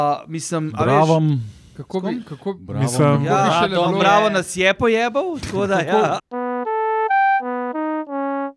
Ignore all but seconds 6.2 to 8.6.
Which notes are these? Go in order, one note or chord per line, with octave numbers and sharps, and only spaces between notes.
B3
A4
G5
B3
D#4
C#4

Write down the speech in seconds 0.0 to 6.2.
mislim, a veš, Bravo, Kako bi, kako, Bravo. Mislim, kako Ja, bi šele to bilo, bravo nas je pojebal, tako da kako, ja.